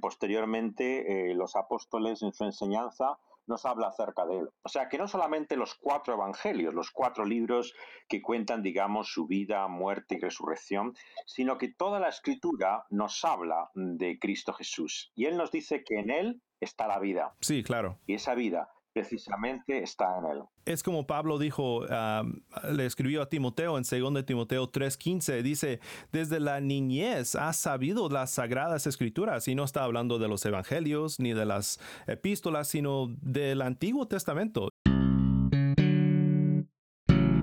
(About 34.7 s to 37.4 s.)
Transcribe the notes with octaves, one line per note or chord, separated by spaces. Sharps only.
C2
C#3
D3 F#3
A1 C#3 F#3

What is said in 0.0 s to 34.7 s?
posteriormente eh, los apóstoles en su enseñanza nos habla acerca de él. O sea, que no solamente los cuatro evangelios, los cuatro libros que cuentan, digamos, su vida, muerte y resurrección, sino que toda la escritura nos habla de Cristo Jesús. Y él nos dice que en él está la vida. Sí, claro. Y esa vida precisamente está en él. Es como Pablo dijo, le escribió a Timoteo en 2 Timoteo 3:15, dice, desde la niñez has sabido las sagradas escrituras, y no está hablando de los evangelios ni de las epístolas, sino del Antiguo Testamento,